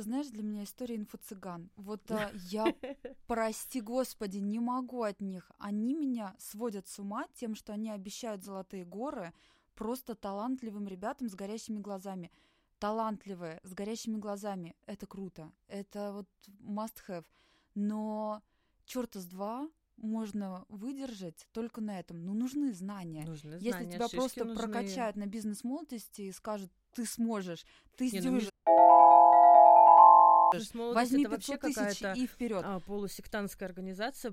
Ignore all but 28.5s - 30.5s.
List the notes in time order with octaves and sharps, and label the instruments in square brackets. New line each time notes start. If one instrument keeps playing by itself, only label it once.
[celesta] E4 G#4 C5 E5 G#5
F5 A5
G#5 B5
G#5 B5
F5 A5
F5
F5
E5 G#5
F5 A5
F5 A5
G#5 B5
A5 C6